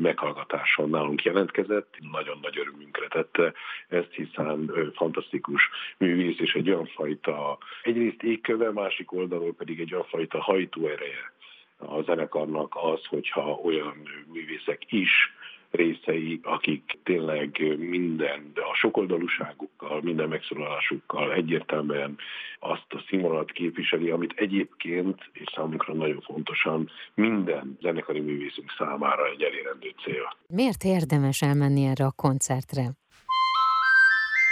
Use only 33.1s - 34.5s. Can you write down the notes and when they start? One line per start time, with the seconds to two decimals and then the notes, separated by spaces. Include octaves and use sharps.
33.29 C6
33.55 E6
33.82 G6
34.10 A6
34.36 C7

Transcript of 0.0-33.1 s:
meghallgatáson nálunk jelentkezett, nagyon nagy örömünkre tette ezt, hiszen fantasztikus művész és egy olyan fajta, egyrészt égköve, másik oldalról pedig egy olyan fajta hajtóereje a zenekarnak az, hogyha olyan művészek is részei, akik tényleg minden, de a sokoldalúságukkal, minden megszólalásukkal egyértelműen azt a színvonalat képviseli, amit egyébként, és számunkra nagyon fontosan, minden zenekari művészünk számára egy elérendő cél. Miért érdemes elmenni erre a koncertre?